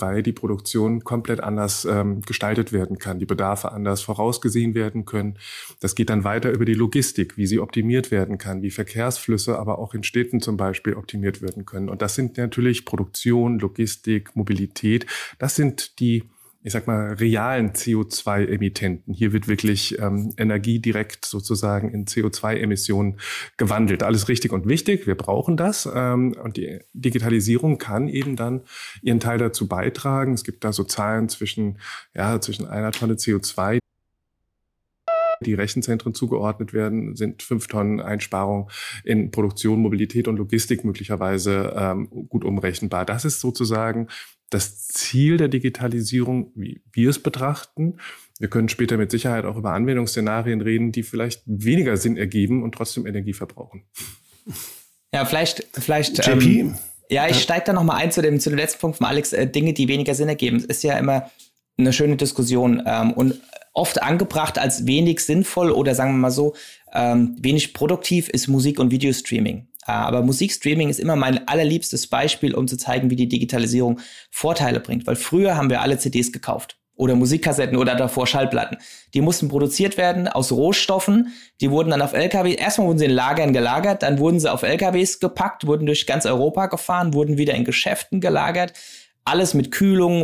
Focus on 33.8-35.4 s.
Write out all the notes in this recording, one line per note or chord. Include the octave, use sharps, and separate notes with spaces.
E5